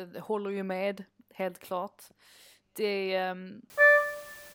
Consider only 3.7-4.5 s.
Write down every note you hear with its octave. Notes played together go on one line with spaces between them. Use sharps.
D5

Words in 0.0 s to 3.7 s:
håller ju med, helt klart. Det, eh,